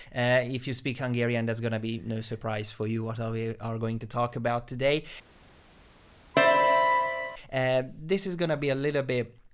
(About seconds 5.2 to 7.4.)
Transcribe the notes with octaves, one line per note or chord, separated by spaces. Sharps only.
C5 D5 E5 B5